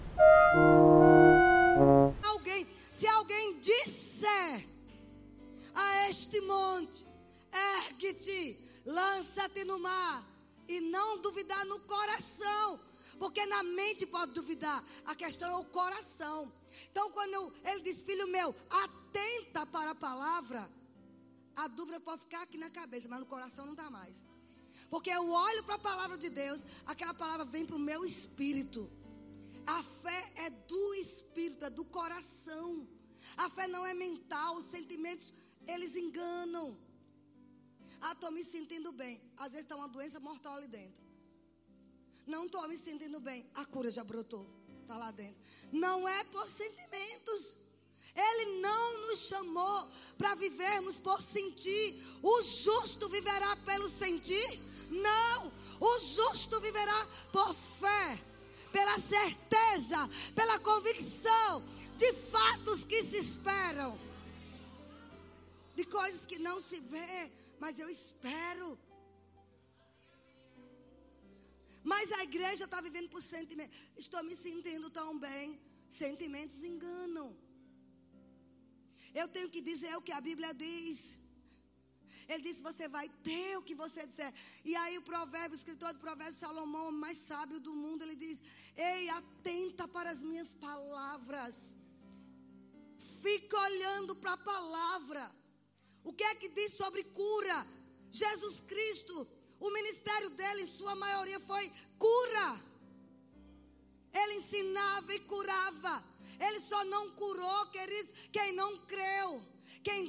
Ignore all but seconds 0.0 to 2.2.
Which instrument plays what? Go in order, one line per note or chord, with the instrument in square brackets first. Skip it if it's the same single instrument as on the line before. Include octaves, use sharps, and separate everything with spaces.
[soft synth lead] D#5 [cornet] F5
[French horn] D#3 [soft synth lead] F4
[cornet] F#5
[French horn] C#3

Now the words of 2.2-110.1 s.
alguém, se alguém disser a este monte, ergue-te, lança-te no mar, e não duvidar no coração, porque na mente pode duvidar, a questão é o coração. Então, quando eu, ele diz, filho meu, atenta para a palavra, a dúvida pode ficar aqui na cabeça, mas no coração não dá mais. Porque eu olho para a palavra de Deus, aquela palavra vem para o meu espírito. A fé é do espírito, é do coração. A fé não é mental, os sentimentos, eles enganam. Ah, estou me sentindo bem. Às vezes está uma doença mortal ali dentro. Não estou me sentindo bem. A cura já brotou. Está lá dentro. Não é por sentimentos. Ele não nos chamou para vivermos por sentir. O justo viverá pelo sentir? Não. O justo viverá por fé, pela certeza, pela convicção de fatos que se esperam, de coisas que não se vê, mas eu espero. Mas a igreja está vivendo por sentimentos. Estou me sentindo tão bem. Sentimentos enganam. Eu tenho que dizer o que a Bíblia diz. Ele disse: Você vai ter o que você disser. E aí, o provérbio, o escritor do provérbio, Salomão, o mais sábio do mundo, ele diz: Ei, atenta para as minhas palavras. Fica olhando para a palavra. O que é que diz sobre cura? Jesus Cristo, o ministério dele, em sua maioria, foi cura. Ele ensinava e curava. Ele só não curou, queridos, quem não creu, quem